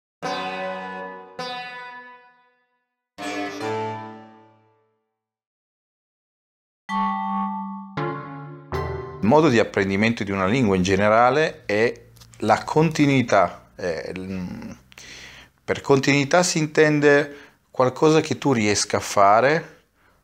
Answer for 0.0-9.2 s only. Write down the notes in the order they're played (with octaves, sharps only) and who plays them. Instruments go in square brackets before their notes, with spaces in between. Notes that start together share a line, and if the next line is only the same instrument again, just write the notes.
[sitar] F#2 B3
B3
G2 A3 D4
G3
[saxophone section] A2 [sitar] D5
[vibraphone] G3 G5 A5 C#6 D6
[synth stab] D3 C#4 F4
E2 B2 D3 G4 C6 B6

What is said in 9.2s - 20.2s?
modo di apprendimento di una lingua in generale è la continuità. Eh, per continuità si intende qualcosa che tu riesca a fare,